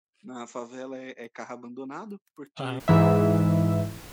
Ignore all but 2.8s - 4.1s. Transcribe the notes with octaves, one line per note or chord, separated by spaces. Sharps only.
G#2 E3 E5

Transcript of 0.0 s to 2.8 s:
na favela é, é carro abandonado, porque Aham.